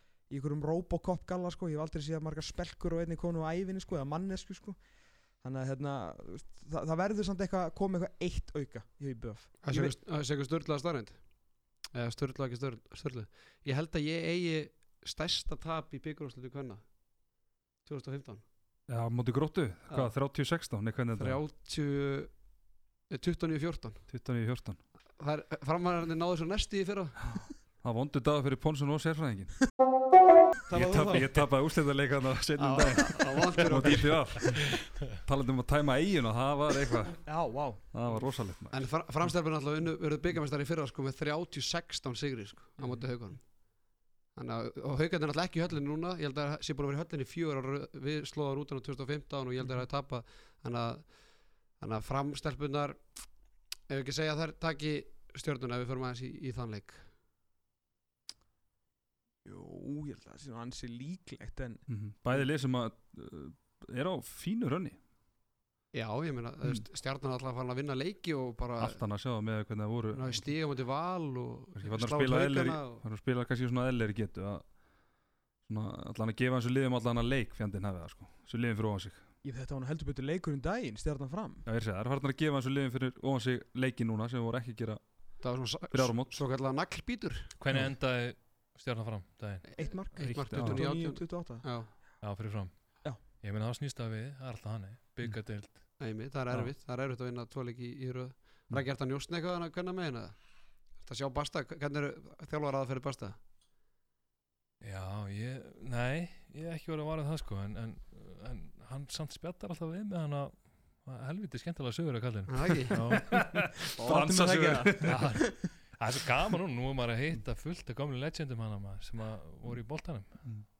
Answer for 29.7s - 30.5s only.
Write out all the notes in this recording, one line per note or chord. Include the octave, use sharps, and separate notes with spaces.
C4
F#4
E4